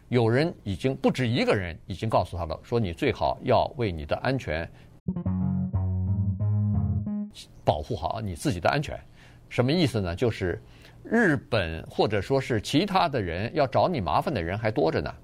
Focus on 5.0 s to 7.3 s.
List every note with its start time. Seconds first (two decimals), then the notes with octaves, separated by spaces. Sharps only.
5.08 F#3
5.16 F3
5.25 F#2 F#3
5.41 F#2 C#3
5.73 F#2 F#3
6.07 G#2
6.40 G#2 G#3
6.73 F2 C#3
7.06 G#3